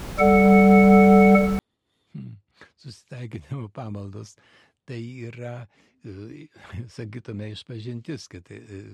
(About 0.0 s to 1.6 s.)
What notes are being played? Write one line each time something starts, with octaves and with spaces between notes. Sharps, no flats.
G3 A4 F#5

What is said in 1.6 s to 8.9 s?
Hmm. Susitaikinimo pamaldos tai yra, e, sakytume, išpažintis, kad e,